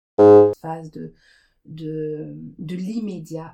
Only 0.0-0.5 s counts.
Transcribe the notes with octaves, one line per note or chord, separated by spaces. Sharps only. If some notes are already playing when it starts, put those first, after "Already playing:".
G#2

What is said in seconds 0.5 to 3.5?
phase de, de, de l'immédiat